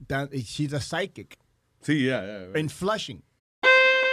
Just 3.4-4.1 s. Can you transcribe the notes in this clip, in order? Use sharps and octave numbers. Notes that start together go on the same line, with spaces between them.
C5